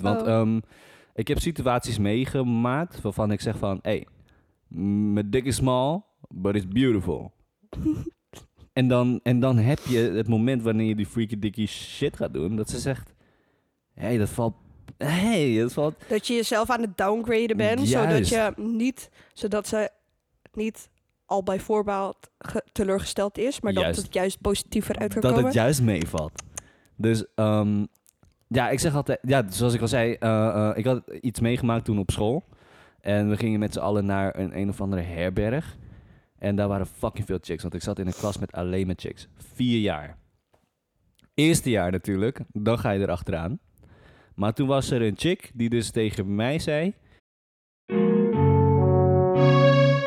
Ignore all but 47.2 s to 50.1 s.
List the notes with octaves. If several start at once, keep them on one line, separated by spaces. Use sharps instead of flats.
F3 G#3 A#3 F#4
F#2 C#3 A3 A4
F#3
C#3 B3 C#5